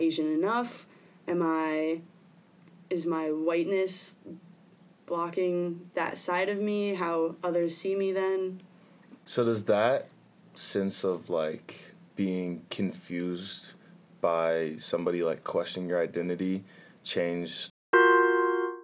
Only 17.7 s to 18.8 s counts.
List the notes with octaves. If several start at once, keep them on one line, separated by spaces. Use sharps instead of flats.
F4 F#4 A#4 C6 G6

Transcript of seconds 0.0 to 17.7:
Asian enough? Am I is my whiteness blocking that side of me how others see me then. So does that sense of like being confused by somebody like questioning your identity change